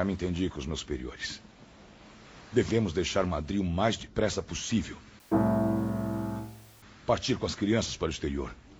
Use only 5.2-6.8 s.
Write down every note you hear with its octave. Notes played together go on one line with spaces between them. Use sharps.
C2 A2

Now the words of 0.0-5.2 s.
me entendi com os meus superiores. Devemos deixar Madrid o mais depressa possível.